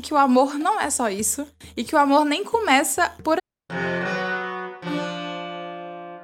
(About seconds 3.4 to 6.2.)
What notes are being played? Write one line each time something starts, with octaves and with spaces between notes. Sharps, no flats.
F2 C3
F#3 B3
F3 D4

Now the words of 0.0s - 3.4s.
que o amor não é só isso e que o amor nem começa por